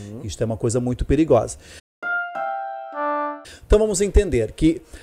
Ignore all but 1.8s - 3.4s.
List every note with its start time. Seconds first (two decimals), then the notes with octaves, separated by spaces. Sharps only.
2.03 F5
2.35 E5 G5
2.95 D4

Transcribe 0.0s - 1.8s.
Isto é uma coisa muito perigosa.